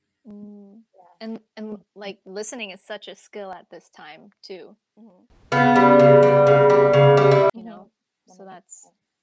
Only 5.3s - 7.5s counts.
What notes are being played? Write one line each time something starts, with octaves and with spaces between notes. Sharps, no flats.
C#3 B3
G3
C#3
G3
C#3
G3
C#3
G3
E4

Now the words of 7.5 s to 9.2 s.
you know so 100%. that's